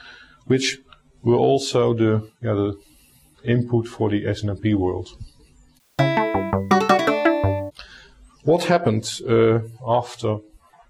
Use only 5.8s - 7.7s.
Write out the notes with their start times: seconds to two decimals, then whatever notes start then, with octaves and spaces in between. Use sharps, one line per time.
5.99 C#3 E4
6.17 A3
6.34 G2
6.53 G2
6.71 G3 F#4
6.80 A4
6.89 G3 F#4
6.99 E4
7.07 A3 D4
7.25 E4
7.44 G2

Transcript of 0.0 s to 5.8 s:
which were also the yeah the input for the SNMP world.